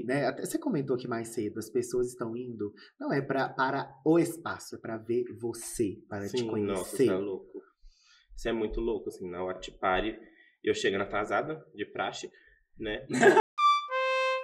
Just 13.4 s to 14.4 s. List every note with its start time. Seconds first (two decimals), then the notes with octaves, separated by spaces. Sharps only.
13.59 D6
13.91 C5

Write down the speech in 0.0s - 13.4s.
né? Até você comentou aqui mais cedo, as pessoas estão indo, não é pra, para o espaço, é para ver você, para te Sim, nossa, conhecer. isso é louco. Isso é muito louco, assim, na hora de pare, eu chegando atrasada, de praxe, né?